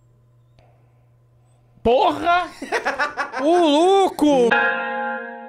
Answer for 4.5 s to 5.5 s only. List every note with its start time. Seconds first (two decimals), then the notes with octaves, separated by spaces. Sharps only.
4.51 A#3 A#4 C5 G#5 F6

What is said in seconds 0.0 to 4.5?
Porra! Ô, louco!